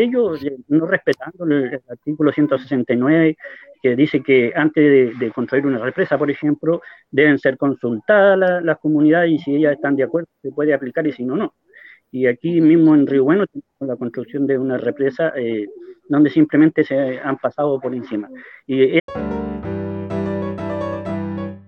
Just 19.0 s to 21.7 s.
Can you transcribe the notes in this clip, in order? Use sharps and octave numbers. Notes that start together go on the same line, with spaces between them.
C#5
D2 D3 G3 B4
A#4
G2 E3 G3
G2 E3 G3 E5
D5
C#5
G2 E3 G3 E5
D5
C#5
D5
G2 E3 G3 E5
C#5